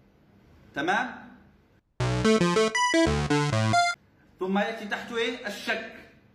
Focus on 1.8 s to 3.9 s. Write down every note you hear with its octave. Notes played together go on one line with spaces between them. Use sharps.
B1
A3
F3
A3
B5
E4
D2
D3
A2
F5